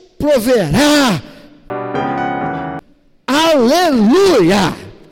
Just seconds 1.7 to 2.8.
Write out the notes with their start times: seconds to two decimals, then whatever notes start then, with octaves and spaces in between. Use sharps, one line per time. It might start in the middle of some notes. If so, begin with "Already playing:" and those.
Already playing: B2 G3 B3 D4
1.94 C#2 C#3 F3 G#3 B3 G5
2.18 F#5
2.41 D#2 C#3 E3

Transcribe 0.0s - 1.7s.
proverá.